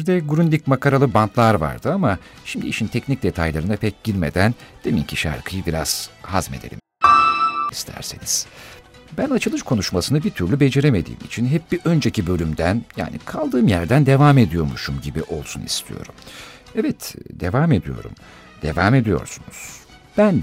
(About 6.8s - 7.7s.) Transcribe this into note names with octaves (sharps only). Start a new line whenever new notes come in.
D6 E6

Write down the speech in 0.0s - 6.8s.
de Grundig makaralı bantlar vardı ama şimdi işin teknik detaylarına pek girmeden deminki şarkıyı biraz hazmedelim